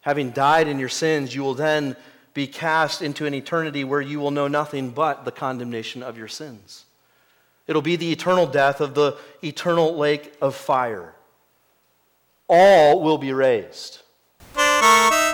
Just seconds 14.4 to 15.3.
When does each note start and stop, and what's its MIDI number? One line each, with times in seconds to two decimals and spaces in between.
14.57 14.79 62
14.57 14.79 72
14.82 15.10 57
14.82 15.10 70
14.82 15.10 85
15.10 15.30 63
15.10 15.30 76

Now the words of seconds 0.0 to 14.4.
Having died in your sins, you will then be cast into an eternity where you will know nothing but the condemnation of your sins. It'll be the eternal death of the eternal lake of fire. All will be raised,